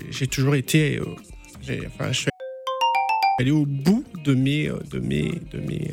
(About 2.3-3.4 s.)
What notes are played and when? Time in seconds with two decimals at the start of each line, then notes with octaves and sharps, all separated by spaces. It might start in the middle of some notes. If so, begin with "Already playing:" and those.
Already playing: F#5
2.40 C5
2.67 C5 C6
2.81 A#5
2.95 F#5 G5
3.09 A5
3.23 F#5 G5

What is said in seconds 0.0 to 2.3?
j'ai toujours été, euh, j'ai- enfin, je suis